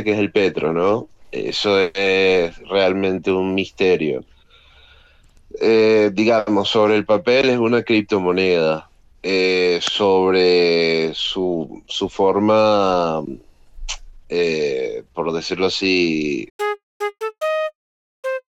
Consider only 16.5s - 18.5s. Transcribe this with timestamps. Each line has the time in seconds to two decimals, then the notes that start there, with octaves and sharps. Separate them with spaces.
16.59 G#4
17.00 G#4
17.21 A4
17.41 D#5
18.24 C5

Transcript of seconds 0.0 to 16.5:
qué es el petro, ¿no? Eso es realmente un misterio. Eh, digamos, sobre el papel es una criptomoneda. Eh, sobre su, su forma, eh, por decirlo así,